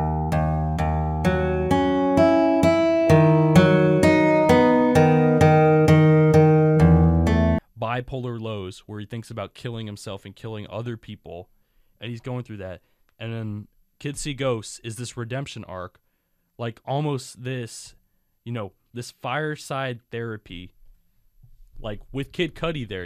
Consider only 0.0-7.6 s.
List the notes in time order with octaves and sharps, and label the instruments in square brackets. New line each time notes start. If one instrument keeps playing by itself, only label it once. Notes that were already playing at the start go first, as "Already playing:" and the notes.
Already playing: [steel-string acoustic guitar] D#2
D#2
D#2
F#3
C#4
E4
E4
D#3
F#3
D#4
B3
D#3
D#3
D#3
D#3
E2
A3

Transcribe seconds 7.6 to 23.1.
bipolar lows, where he thinks about killing himself and killing other people, and he's going through that. And then Kids See Ghosts is this redemption arc, like almost this, you know, this fireside therapy, like with Kid Cudi there.